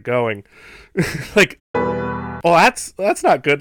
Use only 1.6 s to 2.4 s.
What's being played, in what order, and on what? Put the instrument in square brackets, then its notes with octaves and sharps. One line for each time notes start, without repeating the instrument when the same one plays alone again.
[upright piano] E2 B2 G3 B4